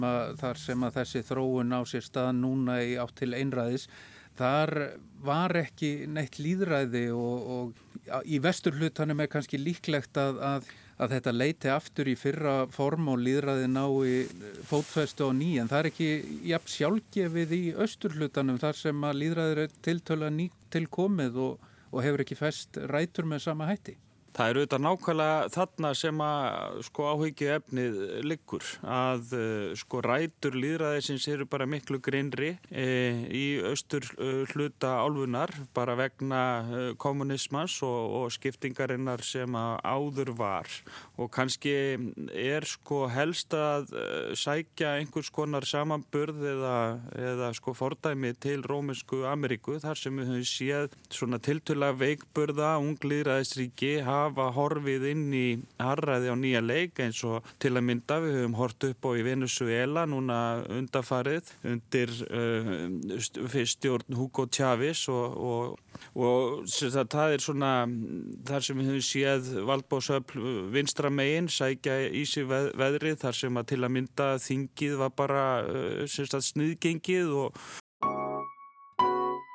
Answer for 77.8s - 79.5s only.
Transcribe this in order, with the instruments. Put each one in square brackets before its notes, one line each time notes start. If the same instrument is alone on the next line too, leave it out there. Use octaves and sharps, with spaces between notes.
[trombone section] C#2 C#3 G#3 D#4 F#4 [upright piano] C#6
[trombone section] C#3 B3 F#4 [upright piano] B5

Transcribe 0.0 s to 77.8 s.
að, þar sem að þessi þróun á sér stað núna í átt til einræðis. Þar var ekki neitt líðræði og, og í vestur hlutanum er kannski líklegt að, að, að þetta leiti aftur í fyrra form og líðræði ná í fótfestu og ný. En það er ekki jafn sjálfgefið í austur hlutanum þar sem að líðræðir er tiltöla ný til komið og og hefur ekki fest rætur með sama hætti. Það eru auðvitað nákvæmlega þarna sem að sko áhyggju efnið liggur. Að uh, sko rætur líðræðisins eru bara miklu greinri e, í austur uh, hluta álfunar bara vegna kommunismas og, og skiptingarinnar sem að áður var. Og kannski er sko helst að sækja einhvers konar samanburð eða, eða sko fordæmi til Róminsku Ameríku þar sem við höfum séð svona tiltöla veikburða ungliðræðisríki hafa hafa horfið inn í harraði á nýja leik eins og til að mynda við höfum hort upp á í Venezuela núna undafarið undir uh, fyrstjórn Hugo Chávez og, og, og það, það er svona þar sem við höfum séð valdbóðsöfl vinstra megin sækja í sig veð, veðrið þar sem að til að mynda þingið var bara uh, sniðgengið og,